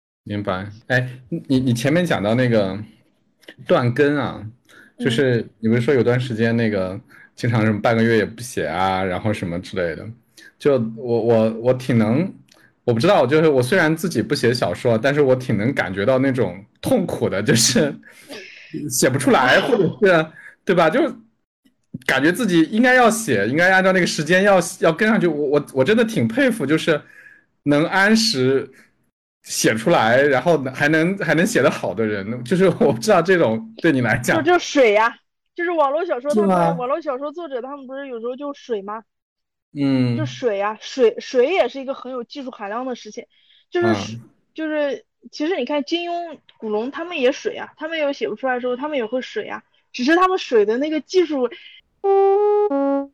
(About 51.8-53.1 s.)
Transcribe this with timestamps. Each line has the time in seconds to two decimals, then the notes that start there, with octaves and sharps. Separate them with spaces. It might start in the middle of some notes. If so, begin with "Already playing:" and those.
52.04 G4
52.37 G#4
52.70 C#4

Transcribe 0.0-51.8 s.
明白？哎，你你前面讲到那个断更啊，就是你不是说有段时间那个经常什么半个月也不写啊，然后什么之类的，就我我我挺能。我不知道，就是我虽然自己不写小说，但是我挺能感觉到那种痛苦的，就是写不出来，或者是对吧？就是感觉自己应该要写，应该按照那个时间要要跟上去。我我我真的挺佩服，就是能按时写出来，然后还能还能写得好的人。就是我不知道这种对你来讲，就就水呀，就是网络小说，他们网络小说作者他们不是有时候就水吗？嗯，就水呀，水水也是一个很有技术含量的事情，就是就是，其实你看金庸、古龙他们也水呀，他们有写不出来的时候，他们也会水呀，只是他们水的那个技术